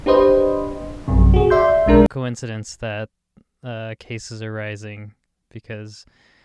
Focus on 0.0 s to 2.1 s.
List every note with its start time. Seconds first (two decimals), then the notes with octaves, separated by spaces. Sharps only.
0.06 D4 G4 B4 C5 D#5
1.08 A#1 F#2 C3
1.34 F#4 G#4
1.50 D5 E5 C6 G6
1.86 B1 G#3 D4 A#4